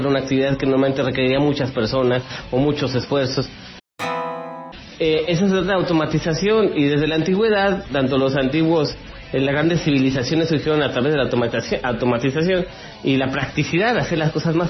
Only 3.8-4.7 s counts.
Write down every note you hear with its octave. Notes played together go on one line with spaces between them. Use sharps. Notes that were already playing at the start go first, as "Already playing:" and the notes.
E3 F3 B3 C4 E4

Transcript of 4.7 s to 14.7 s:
Eh, esa es la automatización y desde la antigüedad, tanto los antiguos las grandes civilizaciones surgieron a través de la automatización y la practicidad, hacer las cosas más